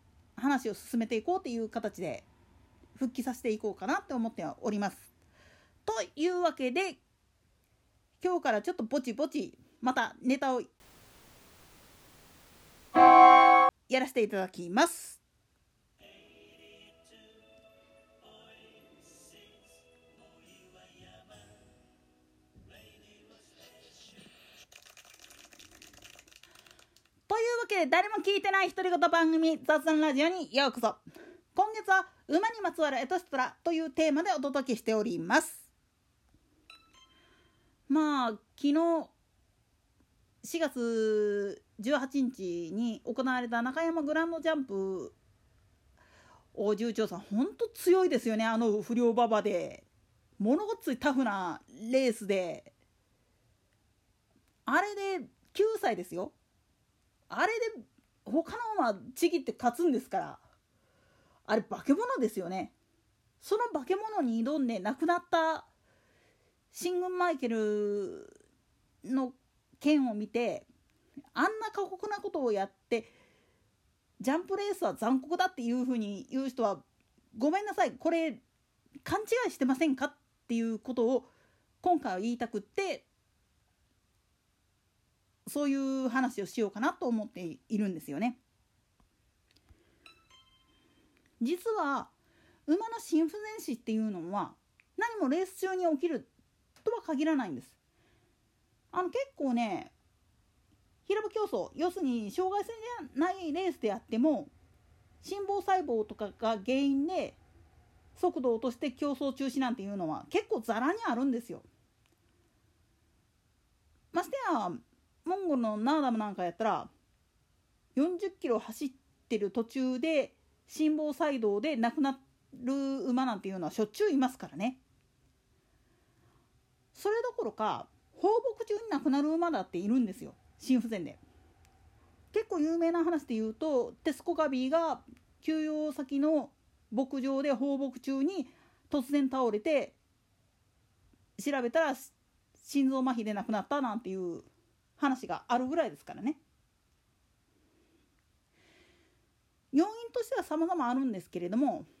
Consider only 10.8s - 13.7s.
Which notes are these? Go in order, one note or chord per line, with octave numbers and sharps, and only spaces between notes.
C4 E4 F#5 C#6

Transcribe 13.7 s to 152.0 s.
やらせていただきます。というわけで誰も聞いてない独り言番組雑談ラジオにようこそ今月は馬にまつわるエトストラというテーマでお届けしております まあ昨日4 月18日に行われた中山グランドジャンプ お重長さんほんと強いですよねあの不良馬場で。ものごっついタフなレースで。あれで9歳ですよ。あれで他の馬ちぎって勝つんですから。あれ化け物ですよね。その化け物に挑んで亡くなったシング・マイケルの件を見てあんな過酷なことをやってジャンプレースは残酷だっていうふうに言う人はごめんなさいこれ勘違いしてませんかっていうことを今回は言いたくってそういう話をしようかなと思っているんですよね。実は馬の心不全死っていうのは何もレース中に起きるとは限らないんです。あの結構ね平場競争要するに障害性じゃないレースであっても心房細胞とかが原因で速度を落として競争中止なんていうのは結構ざらにあるんですよ。ましてやモンゴルのナーダムなんかやったら 40キロ走っ てる途中で心房細動で亡くなる馬なんていうのはしょっちゅういますからね。それどころか放牧中に亡くなる馬だっているんですよ心不全で。結構有名な話で言うとテスコガビーが休養先の牧場で放牧中に突然倒れて調べたら心臓麻痺で亡くなったなんていう話があるぐらいですからね。要因としては様々あるんですけれども